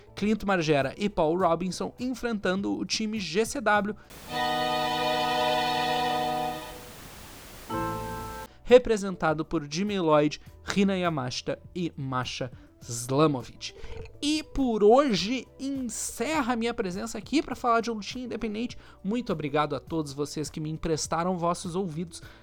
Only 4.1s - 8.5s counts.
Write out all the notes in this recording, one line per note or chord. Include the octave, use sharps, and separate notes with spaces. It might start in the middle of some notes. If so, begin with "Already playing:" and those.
D#3 B3 B4 D#5 A5
A1 A#3 E4 A4 C5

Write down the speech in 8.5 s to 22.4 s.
representado por Jimmy Lloyd, Rina Yamashita e Masha Slamovic. E por hoje encerra minha presença aqui para falar de lutinha independente. Muito obrigado a todos vocês que me emprestaram vossos ouvidos